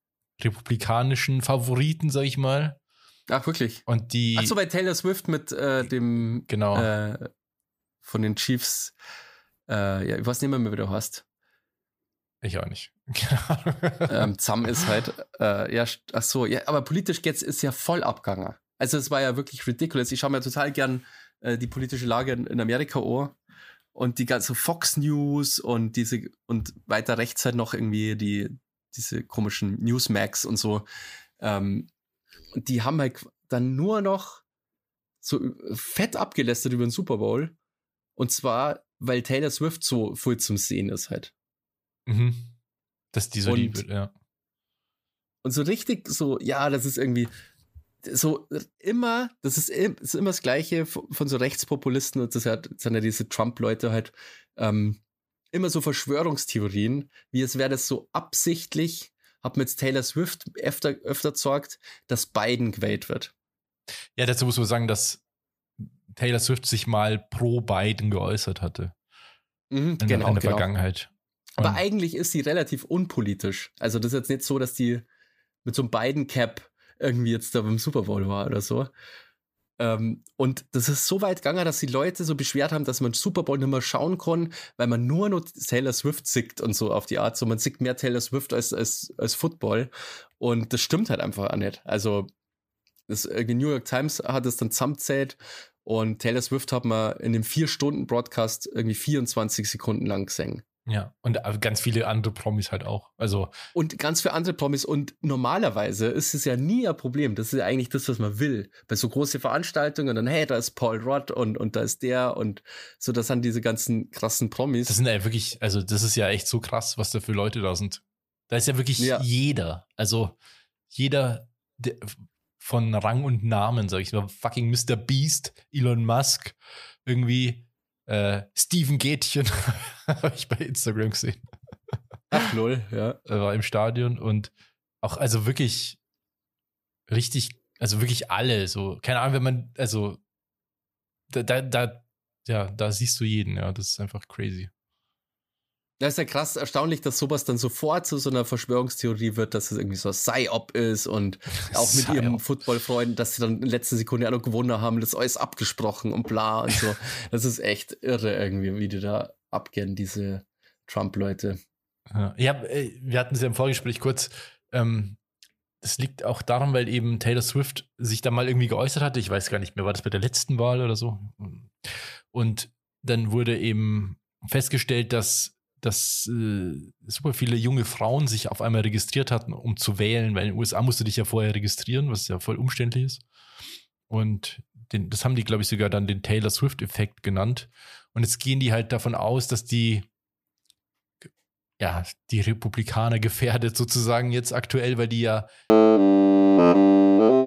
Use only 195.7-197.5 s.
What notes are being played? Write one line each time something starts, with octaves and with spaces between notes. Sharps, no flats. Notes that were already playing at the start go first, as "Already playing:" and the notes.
Already playing: A2
G2
F2
G2
A2
C3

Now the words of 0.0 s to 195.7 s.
republikanischen Favoriten, sag ich mal. Ach, wirklich? Und die. Ach so, bei Taylor Swift mit äh, dem. Genau. Äh, von den Chiefs. Äh, ja, ich weiß nicht mehr, wie du hast. Ich auch nicht. ähm, Zam ist halt, äh, ja, ach so, ja, aber politisch jetzt ist ja voll abgegangen. Also es war ja wirklich ridiculous. Ich schaue mir total gern äh, die politische Lage in, in Amerika an und die ganze Fox News und diese und weiter rechts halt noch irgendwie die diese komischen Newsmax und so. Ähm, und die haben halt dann nur noch so fett abgelästert über den Super Bowl. Und zwar, weil Taylor Swift so voll zum Sehen ist halt. Mhm. Dass die so und, lieb ja. Und so richtig so, ja, das ist irgendwie so immer, das ist, ist immer das Gleiche von so Rechtspopulisten und das hat, sind ja diese Trump-Leute halt, ähm, immer so Verschwörungstheorien, wie es wäre das so absichtlich, hat mit Taylor Swift öfter, öfter sorgt, dass Biden gewählt wird. Ja, dazu muss man sagen, dass Taylor Swift sich mal pro Biden geäußert hatte. Mhm, in, genau, in der genau. Vergangenheit. Aber eigentlich ist sie relativ unpolitisch. Also das ist jetzt nicht so, dass die mit so einem Biden-Cap irgendwie jetzt da beim Super Bowl war oder so. Ähm, und das ist so weit gegangen, dass die Leute so beschwert haben, dass man Super Bowl nicht mehr schauen kann, weil man nur noch Taylor Swift sickt und so auf die Art. So man sickt mehr Taylor Swift als, als, als Football. Und das stimmt halt einfach auch nicht. Also das, die New York Times hat es dann zusammenzählt und Taylor Swift hat man in dem vier Stunden Broadcast irgendwie 24 Sekunden lang gesehen. Ja, und ganz viele andere Promis halt auch. Also und ganz viele andere Promis. Und normalerweise ist es ja nie ein Problem. Das ist ja eigentlich das, was man will. Bei so große Veranstaltungen, dann, hey, da ist Paul Rudd und, und da ist der und so, das sind diese ganzen krassen Promis. Das sind ja wirklich, also das ist ja echt so krass, was da für Leute da sind. Da ist ja wirklich ja. jeder. Also jeder von Rang und Namen, sag ich mal. Fucking Mr. Beast, Elon Musk, irgendwie äh, Steven Gätchen habe ich bei Instagram gesehen. Ach, null, ja. Er war im Stadion und auch, also wirklich richtig, also wirklich alle, so, keine Ahnung, wenn man, also, da, da, da ja, da siehst du jeden, ja, das ist einfach crazy. Das ist ja krass erstaunlich, dass sowas dann sofort zu so einer Verschwörungstheorie wird, dass es irgendwie so Psy-Op ist und auch mit ihrem Footballfreund, dass sie dann in letzter Sekunde auch noch gewonnen haben, das alles abgesprochen und bla und so. Das ist echt irre irgendwie, wie die da abgehen, diese Trump-Leute. Ja, ja, äh, wir hatten es ja im Vorgespräch kurz. Ähm, das liegt auch daran, weil eben Taylor Swift sich da mal irgendwie geäußert hatte. Ich weiß gar nicht mehr, war das bei der letzten Wahl oder so? Und dann wurde eben festgestellt, dass, dass äh, super viele junge Frauen sich auf einmal registriert hatten, um zu wählen, weil in den USA musst du dich ja vorher registrieren, was ja voll umständlich ist. Und den, das haben die, glaube ich, sogar dann den Taylor Swift-Effekt genannt. Und jetzt gehen die halt davon aus, dass die ja, die Republikaner gefährdet sozusagen jetzt aktuell, weil die ja